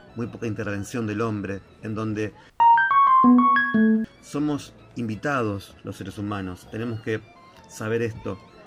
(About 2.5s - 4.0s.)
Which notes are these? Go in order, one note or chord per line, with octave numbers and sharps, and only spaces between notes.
A#5
G6
C#6
C6
B3
C#6
G#6
A3